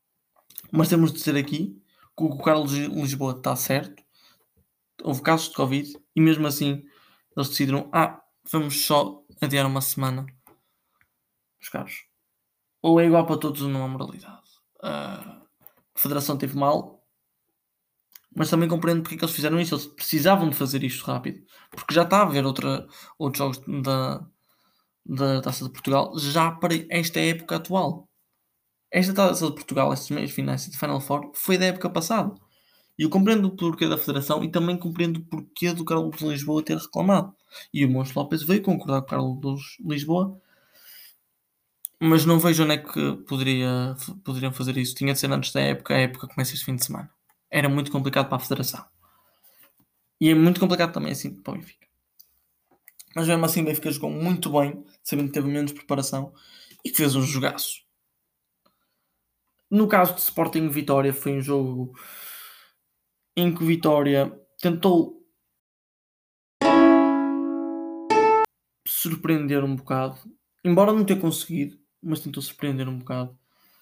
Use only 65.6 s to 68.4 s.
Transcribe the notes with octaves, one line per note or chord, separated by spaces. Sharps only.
C#4 E4
A4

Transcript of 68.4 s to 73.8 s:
surpreender um bocado, embora não tenha conseguido, mas tentou surpreender um bocado.